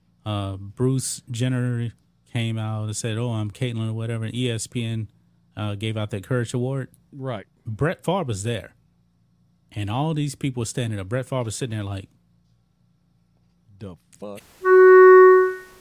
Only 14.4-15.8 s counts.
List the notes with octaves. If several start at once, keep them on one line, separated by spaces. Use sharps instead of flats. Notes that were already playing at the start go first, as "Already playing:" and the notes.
F#4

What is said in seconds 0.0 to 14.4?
uh Bruce Jenner came out and said, "Oh, I'm Caitlyn" or whatever. And ESPN uh, gave out that Courage Award. Right. Brett Favre was there, and all these people were standing up. Brett Favre was sitting there like, The fuck.